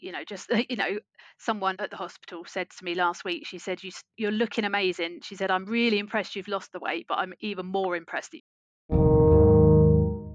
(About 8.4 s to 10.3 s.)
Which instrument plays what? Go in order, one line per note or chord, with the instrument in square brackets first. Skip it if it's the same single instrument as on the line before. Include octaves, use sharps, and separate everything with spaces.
[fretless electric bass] D#1 C2 F2 [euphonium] D#3
[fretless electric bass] D#2 G#2 F#3